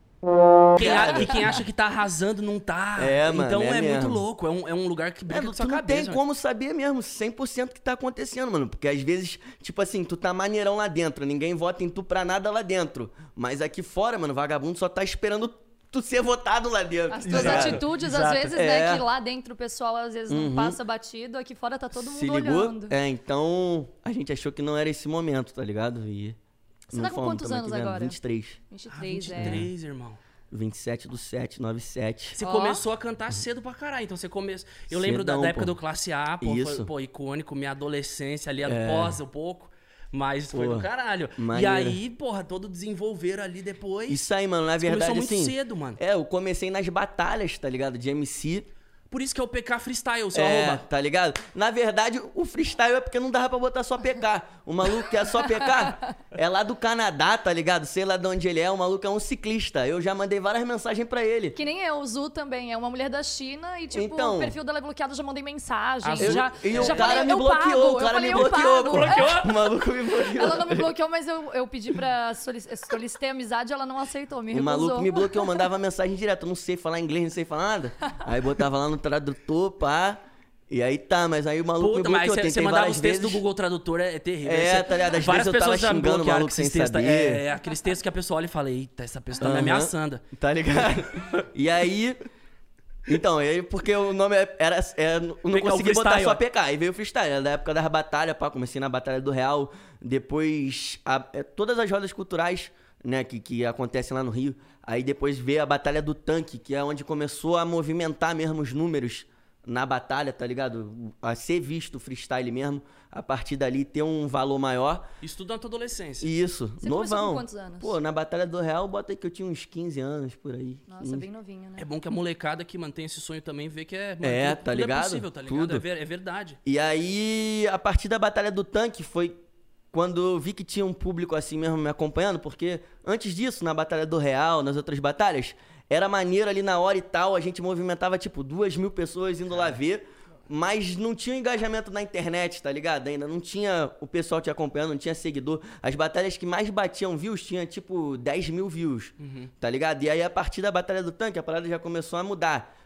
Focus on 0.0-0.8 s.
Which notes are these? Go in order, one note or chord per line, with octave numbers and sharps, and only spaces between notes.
F3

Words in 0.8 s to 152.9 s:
Quem e quem acha que tá arrasando não tá. É, mano, Então é é, muito louco. É um, é um lugar que É, brinca com tu sua não cabeça. tem mano. como saber mesmo 100% o que tá acontecendo, mano. Porque às vezes, tipo assim, tu tá maneirão lá dentro, ninguém vota em tu pra nada lá dentro. Mas aqui fora, mano, o vagabundo só tá esperando tu ser votado lá dentro. As tuas Exato. atitudes, Exato. às vezes, É. né, que lá dentro o pessoal às vezes não passa batido, aqui fora tá todo mundo Se ligou? olhando. É, então a gente achou que não era esse momento, tá ligado? E. Você não tá com quantos anos agora? 23. 23, ah, é. 23, irmão. 27 do 7, 97. Você Ó. começou a cantar cedo pra caralho. Então você começou. Eu lembro da, Cedão, da época pô. do Classe A, pô, Isso. foi pô, icônico, minha adolescência ali, É. após um pouco. Mas foi Pô, do caralho. E maneiro. aí, porra, todo desenvolver ali depois. Isso aí, mano, na verdade, começou muito assim. cedo, mano. É, eu comecei nas batalhas, tá ligado? De MC. Por isso que é o PK Freestyle, seu É, arroba. tá ligado? Na verdade, o freestyle é porque não dava pra botar só PK. O maluco que é só PK é lá do Canadá, tá ligado? Sei lá de onde ele é. O maluco é um ciclista. Eu já mandei várias mensagens pra ele. Que nem eu, o Zu também, é uma mulher da China e, tipo, Então- o perfil dela é bloqueado, já mandei mensagem. Ah, já, e o já cara falei, me eu bloqueou, pago. o eu cara falei, me eu bloqueou. pô. O maluco me bloqueou. Ela não me bloqueou, mas eu, eu pedi pra solic- solicitei amizade ela não aceitou, me O recusou. maluco me bloqueou, mandava mensagem direto. Eu não sei falar inglês, não sei falar nada. Aí botava lá no tradutor, pá. E aí tá, mas aí o maluco Puta, me mas bloqueou. você- mandava os textos vezes. do Google Tradutor, é, é terrível. É, tá ligado? Às Várias vezes eu tava me xingando o maluco sem saber. É, é aqueles textos que a pessoa olha e fala, eita, essa pessoa tá me Aham. ameaçando. Tá ligado? E aí. Então, aí porque o nome é- era. é, não PK, consegui botar só. PK. Aí veio o freestyle. Era da época das batalhas, pá. Comecei na Batalha do Real. Depois. a- é, todas as rodas culturais, né, que, que acontecem lá no Rio. Aí depois veio a Batalha do Tanque, que é onde começou a movimentar mesmo os números na batalha, tá ligado? A ser visto o freestyle mesmo. A partir dali ter um valor maior. Isso tudo na tua adolescência. Isso, Você novão. com quantos anos? Pô, na Batalha do Real, bota aí que eu tinha uns 15 anos por aí. Nossa, 15. bem novinho, né? É bom que a molecada que mantém esse sonho também vê que é. mano, É, tudo- tá tudo ligado? É possível, tá ligado? Tudo. É, ver- é verdade. E aí, a partir da Batalha do Tanque, foi quando eu vi que tinha um público assim mesmo me acompanhando, porque antes disso, na Batalha do Real, nas outras batalhas, era maneiro ali na hora e tal, a gente movimentava tipo duas mil pessoas indo lá ver, mas não tinha engajamento na internet, tá ligado? Ainda não tinha o pessoal te acompanhando, não tinha seguidor. As batalhas que mais batiam views tinha tipo 10 mil views, tá ligado? E aí a partir da Batalha do Tanque, a parada já começou a mudar.